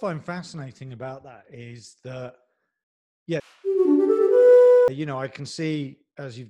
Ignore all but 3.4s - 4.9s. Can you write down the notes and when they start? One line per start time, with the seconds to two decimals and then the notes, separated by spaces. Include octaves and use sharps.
3.65 G4
3.76 F#4
3.86 D4
3.97 G4
4.08 A4
4.20 G4
4.30 B4